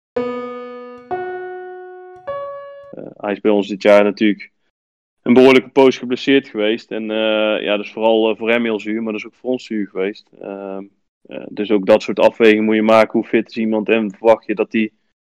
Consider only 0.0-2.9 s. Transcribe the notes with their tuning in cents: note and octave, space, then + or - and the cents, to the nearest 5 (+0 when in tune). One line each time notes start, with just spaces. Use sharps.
B3 -10
F#4 -20
C#5 +25